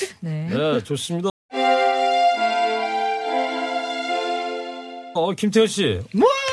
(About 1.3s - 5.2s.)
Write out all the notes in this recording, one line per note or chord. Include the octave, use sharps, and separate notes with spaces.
C4 G4 F5
F5
A3 E4 A4 F5
G5
C4 E4 A4 F5
C4 F4 A4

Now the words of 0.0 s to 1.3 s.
네. 네, 좋습니다.